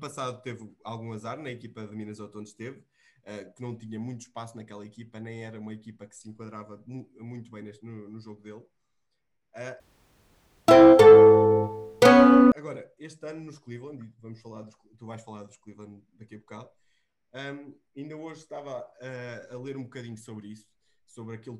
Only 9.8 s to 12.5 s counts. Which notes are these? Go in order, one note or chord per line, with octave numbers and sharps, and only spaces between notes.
C4 E4
G#2 A4
B3 C#4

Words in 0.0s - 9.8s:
passado teve algum azar na equipa de Minnesota onde esteve, uh, que não tinha muito espaço naquela equipa, nem era uma equipa que se enquadrava mu muito bem neste, no, no jogo dele. Uh,